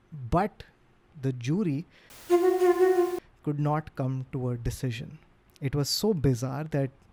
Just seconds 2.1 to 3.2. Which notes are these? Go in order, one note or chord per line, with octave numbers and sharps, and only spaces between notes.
F4
F#4
F#4
F4
F#4
F4